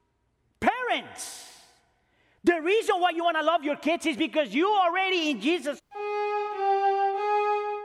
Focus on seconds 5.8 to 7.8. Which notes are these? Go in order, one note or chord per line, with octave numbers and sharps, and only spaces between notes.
G#4
G4
G#4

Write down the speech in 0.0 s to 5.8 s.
Parents. The reason why you want to love your kids is because you already in Jesus